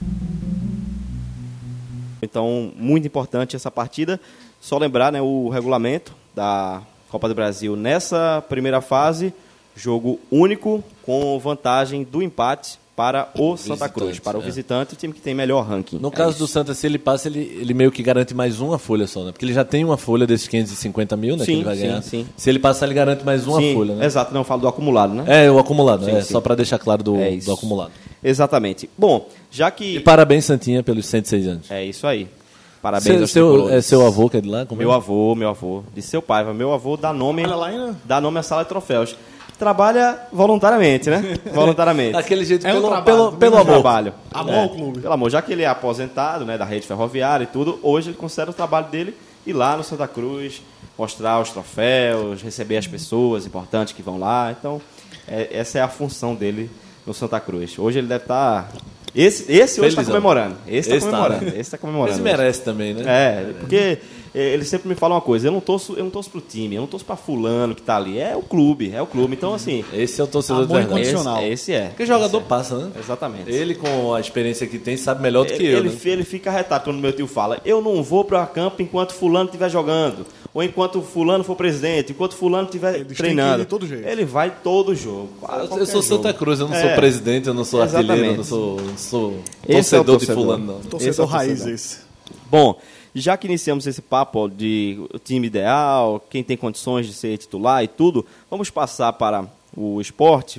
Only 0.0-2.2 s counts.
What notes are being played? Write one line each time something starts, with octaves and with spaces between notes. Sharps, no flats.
B1 F3 G3
E3 F#3
B1
F3 G3
B2
F#3 G#3
B1
B2
B2
B2
B2